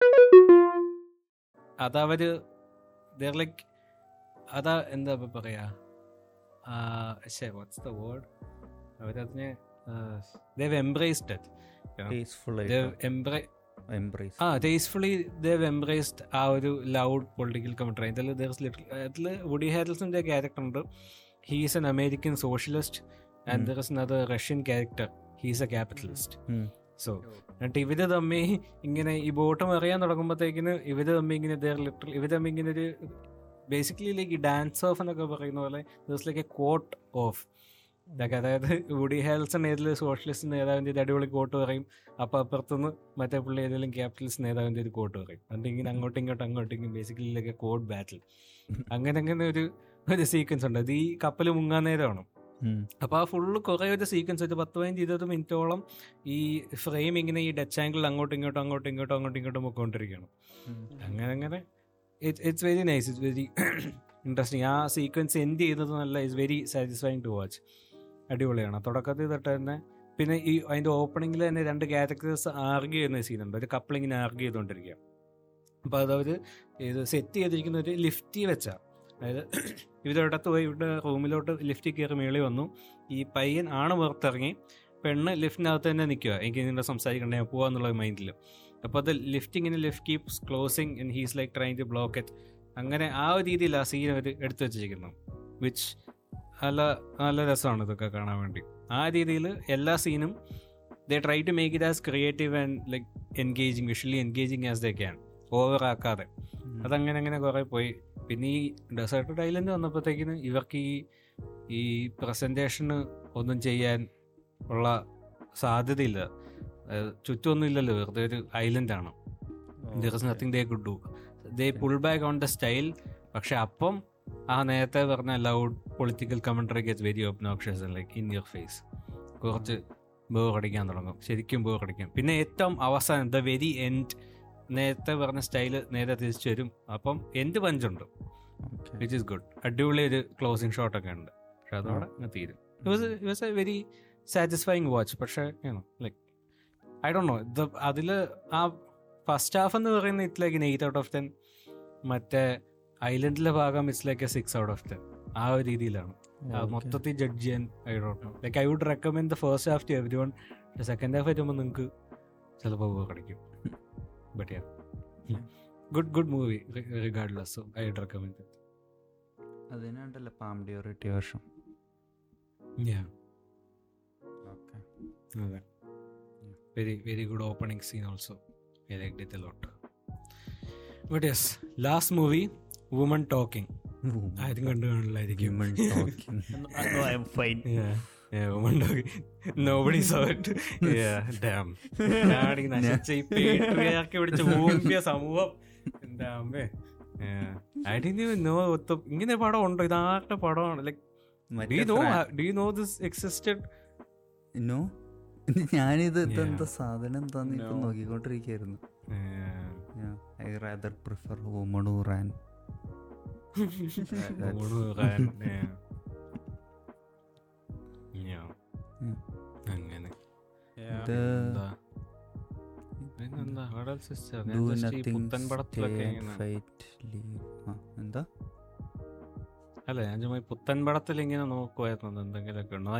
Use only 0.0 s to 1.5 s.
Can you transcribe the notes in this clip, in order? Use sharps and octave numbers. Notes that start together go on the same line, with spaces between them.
B4
C#5
B4
F#4
F4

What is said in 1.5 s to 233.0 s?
അതവർ ദർ ലൈക്ക് അതാ എന്താ ഇപ്പൊ പറയാ വാട്ട്സ് ദ വേർഡ് അവരതിനെ they've embraced it peaceful they've embrace embrace uh tastefully they've embraced ആ ഒരു ലൗഡ് പൊളിറ്റിക്കൽ കമൻട്രി അതിൽ അതിൽ വുഡി ഹാരൽസിന്റെ ക്യാരക്ടർ ഉണ്ട്. He's an American socialist and there is Russian Russian character he's a capitalist so എന്നിട്ട് ഇവർ തമ്മി ഇങ്ങനെ ഈ ബോട്ടം അറിയാൻ തുടങ്ങുമ്പോഴത്തേക്കിന് ഇവർ തമ്മി ഇങ്ങനെ ലിറ്ററൽ ഇവർ തമ്മി ഇങ്ങനെ ഒരു ബേസിക്കലി ലൈക്ക് ഡാൻസ് ഓഫ് എന്നൊക്കെ പറയുന്ന പോലെ ദിവസം ലൈക്ക് എ കോട്ട് ഓഫ് ഇതൊക്കെ അതായത് വുഡി ഹാൽസൺ ഏതെങ്കിലും സോഷ്യലിസ്റ്റ് നേതാവിന്റെ ഒരു അടിപൊളി കോട്ട് പറയും. അപ്പോൾ അപ്പുറത്തുനിന്ന് മറ്റേ പുള്ളി ഏതെങ്കിലും ക്യാപിറ്റലിസ്റ്റ് നേതാവിന്റെ ഒരു കോട്ട് പറയും. എന്നിട്ട് ഇങ്ങനെ അങ്ങോട്ടും ഇങ്ങോട്ടും അങ്ങോട്ടും ഇങ്ങോട്ടും ബേസിക്കലി ലൈക്ക് കോട്ട് ബാറ്റിൽ അങ്ങനെ അങ്ങനെ ഒരു ഒരു സീക്വൻസ് ഉണ്ട്. അത് ഈ കപ്പൽ മുങ്ങാൻ നേരമാണ്? അപ്പോൾ ആ ഫുള്ള് കുറേ ഒരു സീക്വൻസ് ഒരു പത്ത് പതിനഞ്ച് ഇരുപത് മിനിറ്റോളം ഈ ഫ്രെയിം ഇങ്ങനെ ഈ ഡച്ച് ആംഗിൾ അങ്ങോട്ടും ഇങ്ങോട്ടും അങ്ങോട്ടും ഇങ്ങോട്ടും അങ്ങോട്ടും ഇങ്ങോട്ടും പൊക്കോണ്ടിരിക്കുകയാണ്. അങ്ങനെ അങ്ങനെ. It's very nice it's very interesting ആ സീക്വൻസ് എൻഡ് ചെയ്തത് നല്ല it's very satisfying to watch അടിപൊളിയാണ്. തുടക്കത്തിൽ തൊട്ട് തന്നെ പിന്നെ ഈ അതിന്റെ ഓപ്പണിംഗിൽ തന്നെ രണ്ട് ക്യാരക്ടേഴ്സ് ആർഗ്യൂ ചെയ്യുന്ന സീനുണ്ട് ഒരു കപ്പിളിങ്ങിനെ ആർഗ്യൂ ചെയ്തുകൊണ്ടിരിക്കുക അപ്പോൾ അതവർ ഇത് സെറ്റ് ചെയ്തിരിക്കുന്ന ഒരു ലിഫ്റ്റി വെച്ചാ അതായത് ഇവരൊരിടത്ത് പോയി ഇവിടെ റൂമിലോട്ട് ലിഫ്റ്റിൽ കയറി മേളി വന്നു. ഈ പയ്യൻ ആണ് പുറത്തിറങ്ങി. പെണ്ണ് ലിഫ്റ്റിനകത്ത് തന്നെ നിൽക്കുക. എനിക്ക് നിന്നെ സംസാരിക്കണ്ടേ പോവാന്നുള്ള മൈൻഡിൽ അപ്പോൾ അത് ലിഫ്റ്റ് ഇങ്ങനെ lift keeps closing and he's like try to block it അങ്ങനെ ആ ഒരു രീതിയിൽ ആ സീൻ അവർ എടുത്തു വെച്ചിരിക്കുന്നു. വിച്ച് നല്ല നല്ല രസമാണ് ഇതൊക്കെ കാണാൻ വേണ്ടി. ആ രീതിയിൽ എല്ലാ സീനും they try to make it as creative and like engaging visually engaging as they can over ആക്കാതെ. അതങ്ങനെ അങ്ങനെ കുറേ പോയി. പിന്നെ ഈ ഡെസേർട്ടഡ് ഐലൻഡ് വന്നപ്പോഴത്തേക്കിന് ഇവർക്ക് ഈ ഈ പ്രസന്റേഷന് ഒന്നും ചെയ്യാൻ ഉള്ള സാധ്യതയില്ല. അതായത് ചുറ്റുമൊന്നും ഇല്ലല്ലോ വെറുതെ ഒരു ഐലൻഡാണ് there is nothing they could do they pull back on the style പക്ഷെ അപ്പം ആ നേരത്തെ പറഞ്ഞ loud political commentary get very obnoxious like in your face കുറച്ച് ബോർ അടിക്കാൻ തുടങ്ങും. ശരിക്കും ബോർ കടിക്കാം പിന്നെ ഏറ്റവും അവസാനം ദ വെരി എൻഡ് നേരത്തെ പറഞ്ഞ സ്റ്റൈൽ നേരെ തിരിച്ചു വരും. അപ്പം എൻഡ് പഞ്ചുണ്ട്? വിച്ച് ഇസ് ഗുഡ് അടിപൊളി ഒരു ക്ലോസിങ് ഷോട്ട് ഒക്കെ ഉണ്ട്. പക്ഷെ അതോടെ അങ്ങ് തീരും. It was a very satisfying watch പക്ഷേ ലൈക്ക് ഐ ഡോ നോ ഇത് അതിൽ ആ ഫസ്റ്റ് ഹാഫ് എന്ന് പറയുന്ന it like eight out of ten മറ്റേ ഐലൻഡിലെ ഭാഗം it's like a six out of ten ആ ഒരു രീതിയിലാണ്. മൊത്തത്തിൽ ജഡ്ജ് ചെയ്യാൻ I dot know like I would recommend the first half to everyone second half വരുമ്പോൾ നിങ്ങൾക്ക് ചിലപ്പോൾ കിടക്കും but yeah good good movie regardless so I recommend recommend അതിനുണ്ടല്ലോ പാം ഡ്യൂറിറ്റി വർഷം? ഞാൻ ഓക്കെ അതെ very very good opening scene also I like lot but yes last movie woman talking ആരും കണ്ടു കാണില്ലായിരിക്കും നോബഡി സോ ഇറ്റ് ഡാം നശിച്ച ഈ പേട്ടുകയാക്കി പിടിച്ച ഊമ്പിയ സമൂഹം. എന്താ അമ്മേ? ഐ ഡി നോ ഇങ്ങനെ പടം ഉണ്ടോ? ഇത് ആരുടെ പടമാണ് like do you know do you know this existed no ഞാനിത് ഇതെന്താ സാധനം എന്താന്ന് ഇപ്പൊ നോക്കിക്കൊണ്ടിരിക്കായിരുന്നു. ഐ റാദർ പ്രിഫർ ഹോമണു റാൻ ഇത് എന്താ ലീവ് എന്താ? അല്ല ഞാൻ ചുമ്മാ പുത്തൻ പടത്തിൽ ഇങ്ങനെ നോക്കുമായിരുന്നു എന്തെങ്കിലുമൊക്കെ ഉണ്ടോ?